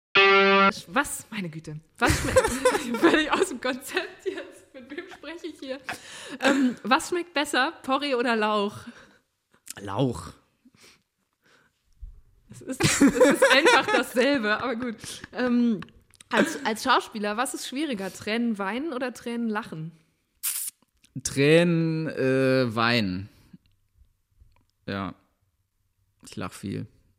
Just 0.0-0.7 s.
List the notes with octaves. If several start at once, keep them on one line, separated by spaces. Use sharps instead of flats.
G3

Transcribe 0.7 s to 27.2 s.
was? Meine Güte. Was schmeckt völlig aus dem Konzept jetzt? Mit wem spreche ich hier? Ähm, was schmeckt besser, Porree oder Lauch? Lauch. Es ist, es ist einfach dasselbe, aber gut. Ähm, als, als Schauspieler, was ist schwieriger? Tränen weinen oder Tränen lachen? Tränen, äh, weinen. Ja. Ich lach viel.